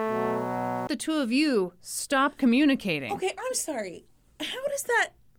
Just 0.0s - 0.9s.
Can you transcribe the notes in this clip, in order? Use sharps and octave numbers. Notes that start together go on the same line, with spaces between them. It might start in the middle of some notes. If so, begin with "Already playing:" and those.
Already playing: A3
B2 F#3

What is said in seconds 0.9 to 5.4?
the two of you stop communicating? Okay, I'm sorry. How does that?